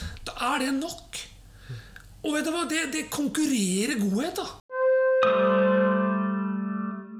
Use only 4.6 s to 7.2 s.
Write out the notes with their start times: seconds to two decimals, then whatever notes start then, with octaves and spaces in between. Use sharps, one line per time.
4.72 C5
5.23 G3 A3 D#6